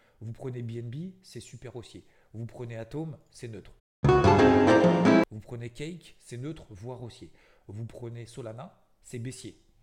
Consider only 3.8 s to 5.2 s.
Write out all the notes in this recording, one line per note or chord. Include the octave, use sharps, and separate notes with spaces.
C#2 F#4
G2 G3 G#4 A5
C4 C#4 D#4 G#4
E4 C5 D5 F#5 A#5
F3
G#3 C4 C#4 E4